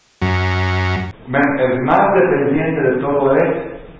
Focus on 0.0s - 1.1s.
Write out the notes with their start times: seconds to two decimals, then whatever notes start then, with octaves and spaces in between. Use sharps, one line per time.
0.22 F#2